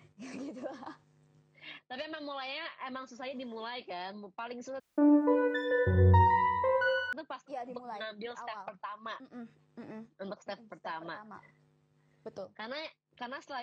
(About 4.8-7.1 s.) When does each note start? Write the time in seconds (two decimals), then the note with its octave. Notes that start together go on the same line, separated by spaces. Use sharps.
4.98 D4
5.27 B4
5.54 A6
5.71 B4
5.87 F#2
6.14 A#5
6.30 B5
6.64 C5
6.81 F#6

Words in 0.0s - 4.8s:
gitu lah. Tapi emang mulainya emang susahnya dimulai kan. Paling susah